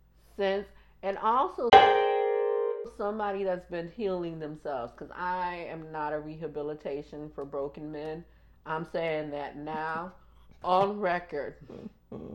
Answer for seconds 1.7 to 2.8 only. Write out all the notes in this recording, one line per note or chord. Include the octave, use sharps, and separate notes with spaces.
G#4 A#4 C5 D5 G5